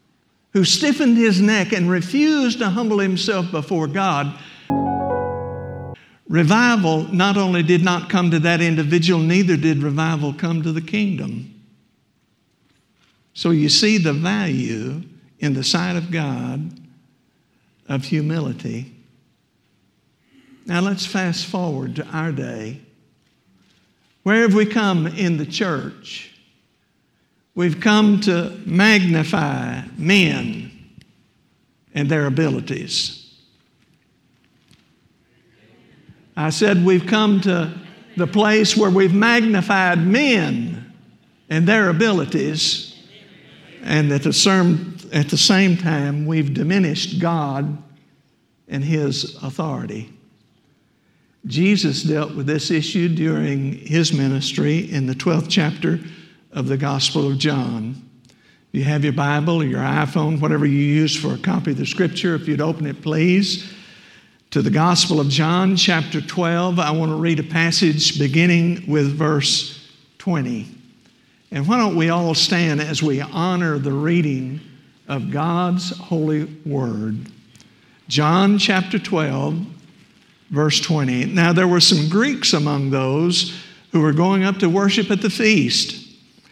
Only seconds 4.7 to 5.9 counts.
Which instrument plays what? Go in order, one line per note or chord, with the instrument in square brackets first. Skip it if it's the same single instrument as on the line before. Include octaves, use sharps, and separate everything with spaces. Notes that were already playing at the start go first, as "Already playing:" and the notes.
Already playing: [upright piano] F#1 F#2 C#3 G#5
F#5
C#5
B4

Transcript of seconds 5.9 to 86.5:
revival not only did not come to that individual, neither did revival come to the kingdom. So you see the value in the sight of God of humility now let's fast forward to our day. Where have we come in the church? We've come to magnify men and their abilities. I said we've come to the place where we've magnified men and their abilities, and at the same, at the same time, we've diminished God and His authority. Jesus dealt with this issue during his ministry in the 12th chapter of the Gospel of John. If you have your Bible or your iPhone, whatever you use for a copy of the scripture, if you'd open it, please, to the Gospel of John, chapter 12, I want to read a passage beginning with verse 20. And why don't we all stand as we honor the reading of God's holy word? John chapter 12, verse 20. Now, there were some Greeks among those who were going up to worship at the feast.